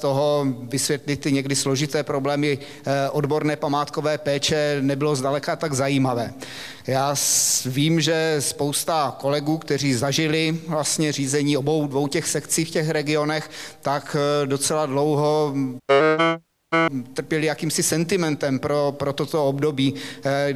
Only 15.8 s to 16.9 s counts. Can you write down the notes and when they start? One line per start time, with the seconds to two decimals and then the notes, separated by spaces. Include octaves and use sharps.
15.89 C#3
16.00 D#3
16.19 E3
16.72 E3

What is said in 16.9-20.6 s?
trpěli jakýmsi sentimentem pro, pro toto období. Eh,